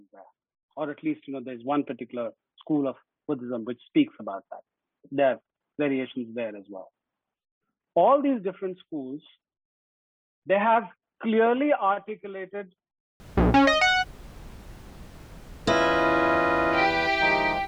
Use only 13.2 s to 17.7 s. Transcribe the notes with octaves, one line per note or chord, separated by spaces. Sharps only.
B1
C#4
D#5
F#5
E2 C#4 E4 F4 B4 D#5
G4
D#3 F3 G#3 D#4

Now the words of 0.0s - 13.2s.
is there, or at least you know there's one particular school of Buddhism which speaks about that. There are variations there as well. All these different schools, they have clearly articulated